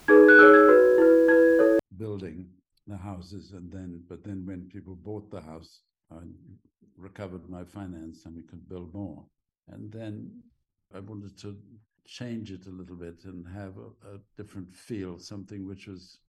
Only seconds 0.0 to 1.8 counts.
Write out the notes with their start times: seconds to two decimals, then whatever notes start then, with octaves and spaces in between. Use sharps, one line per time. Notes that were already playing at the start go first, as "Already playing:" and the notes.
0.08 D#4 G#4 B4 G#6
0.28 F#6
0.39 D#4 G#4 C#5 E6
0.53 G#6
0.68 F#4 B4
0.98 E4 B4
1.28 E4 B4 G#6
1.59 E4 A4 C#5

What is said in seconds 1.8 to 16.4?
building the houses, and then, but then when people bought the house, I recovered my finance and we could build more. And then I wanted to change it a little bit and have a, a different feel, something which was